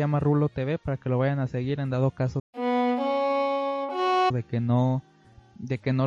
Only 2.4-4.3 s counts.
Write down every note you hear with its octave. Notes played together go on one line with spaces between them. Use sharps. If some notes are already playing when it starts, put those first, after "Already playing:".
B3
C#4
F#4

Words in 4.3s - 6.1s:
de que no, de que no